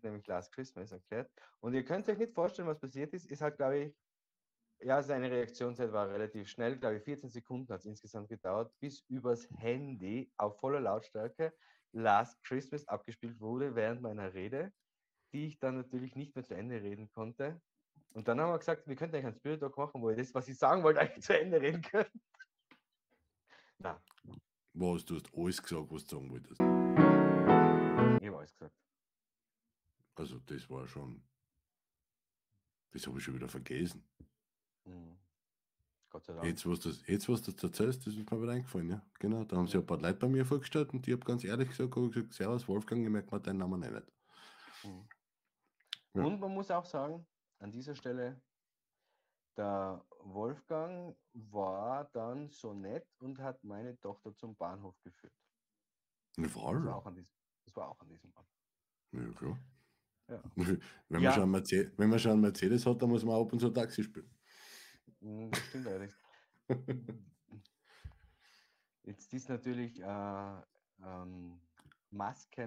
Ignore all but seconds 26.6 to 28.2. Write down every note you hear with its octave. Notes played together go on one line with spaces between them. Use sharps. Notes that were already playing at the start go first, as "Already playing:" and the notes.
Already playing: F#3 B3 E4
D#3 F#3 A3 C#4
E3 G#3 B3 F#4 A4
B2 A3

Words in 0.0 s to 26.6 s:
nämlich Last Christmas, erklärt. Und ihr könnt euch nicht vorstellen, was passiert ist. Es hat, glaube ich, ja, seine Reaktionszeit war relativ schnell, glaube ich, 14 Sekunden hat es insgesamt gedauert, bis übers Handy auf voller Lautstärke Last Christmas abgespielt wurde während meiner Rede, die ich dann natürlich nicht mehr zu Ende reden konnte. Und dann haben wir gesagt, wir könnten eigentlich einen Spirit Talk machen, wo ihr das, was ich sagen wollte, eigentlich zu Ende reden könnt. Na, Was? Du hast alles gesagt, was du sagen wolltest.